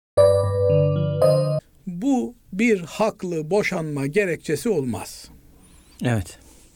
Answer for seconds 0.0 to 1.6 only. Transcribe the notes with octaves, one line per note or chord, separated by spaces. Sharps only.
G2 B4 D5
G2
D3
F3
D3 C5 D#5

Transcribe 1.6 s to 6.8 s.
bu bir haklı boşanma gerekçesi olmaz. Evet.